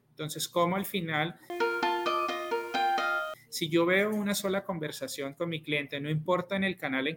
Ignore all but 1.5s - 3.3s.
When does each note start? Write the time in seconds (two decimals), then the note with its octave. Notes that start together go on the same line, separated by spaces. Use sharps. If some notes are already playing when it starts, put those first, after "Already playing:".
Already playing: F4
1.60 A#4
1.83 F4 A5
2.06 D#5 D6
2.28 F4 D#5
2.51 A#4
2.74 F4 G5
2.98 D#5 F5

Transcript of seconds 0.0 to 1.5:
Entonces, ¿cómo al final,